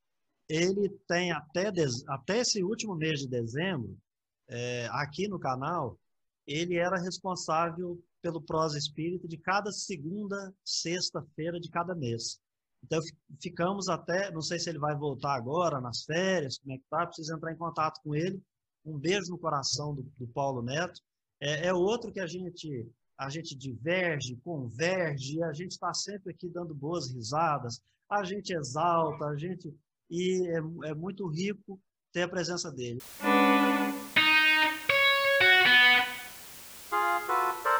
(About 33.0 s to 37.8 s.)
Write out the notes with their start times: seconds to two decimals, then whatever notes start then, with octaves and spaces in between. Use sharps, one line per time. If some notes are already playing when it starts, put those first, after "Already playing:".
33.21 G#3 C#4 D4 B4 F#5
34.17 D#4
34.90 C#5
35.41 F#4
35.66 B3
36.92 F4 G#4 F5
37.28 F4 F#4 A4 B4
37.65 A4 A#4 C5 D5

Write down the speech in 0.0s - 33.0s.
Ele tem até, até esse último mês de dezembro, é, aqui no canal, ele era responsável pelo Prosa Espírita de cada segunda, sexta-feira de cada mês. Então, ficamos até, não sei se ele vai voltar agora, nas férias, como é que tá, preciso entrar em contato com ele. Um beijo no coração do, do Paulo Neto. É, é, outro que a gente, a gente diverge, converge, a gente está sempre aqui dando boas risadas, a gente exalta, a gente... E é, é muito rico ter a presença dele.